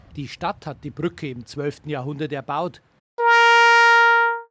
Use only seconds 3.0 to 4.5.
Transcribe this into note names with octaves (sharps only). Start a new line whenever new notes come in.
A#4